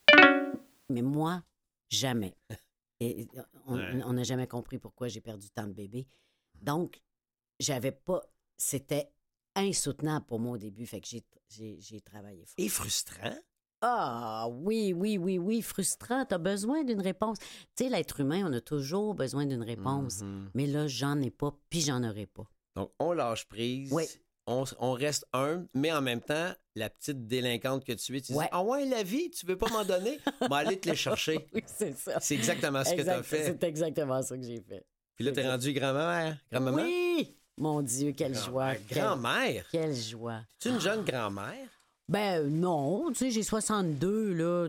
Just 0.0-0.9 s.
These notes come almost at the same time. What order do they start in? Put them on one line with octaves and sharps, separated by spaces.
D5 D4 F#4 C#4